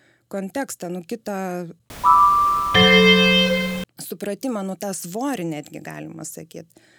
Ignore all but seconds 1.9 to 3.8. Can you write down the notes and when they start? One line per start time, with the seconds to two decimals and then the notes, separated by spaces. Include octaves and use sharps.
2.04 B5 D6 E6
2.75 F#3 A4 C5 A6